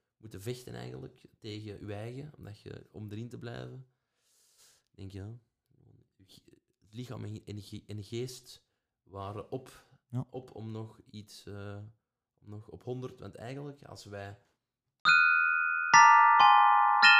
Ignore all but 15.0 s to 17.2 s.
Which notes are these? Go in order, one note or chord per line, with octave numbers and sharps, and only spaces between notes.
D#6 F6 F#6 D#7
A5 A#5 D6 F6 A6 B6
G#5 C6
F6 A6 A#6 D#7 E7 G7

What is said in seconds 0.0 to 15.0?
moeten vechten eigenlijk tegen je eigen, omdat je, om erin te blijven. Denk, ja, je ge- het lichaam en en ge- en geest waren op, Ja. op om nog iets, eh, om nog op 100. Want eigenlijk, als wij